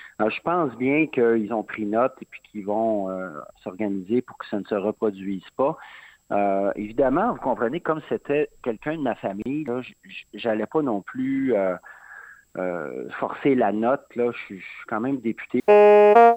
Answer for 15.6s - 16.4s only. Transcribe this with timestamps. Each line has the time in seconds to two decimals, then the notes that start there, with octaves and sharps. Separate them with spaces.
15.68 G#3
16.15 A#3